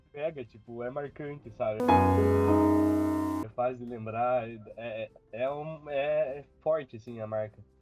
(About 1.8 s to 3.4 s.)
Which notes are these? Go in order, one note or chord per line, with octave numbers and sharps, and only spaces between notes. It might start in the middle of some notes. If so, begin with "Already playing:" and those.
Already playing: B3
F#2 G#5
G#3
D#4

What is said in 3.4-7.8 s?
É fácil de lembrar. É, é, é, um, é forte, assim, a marca.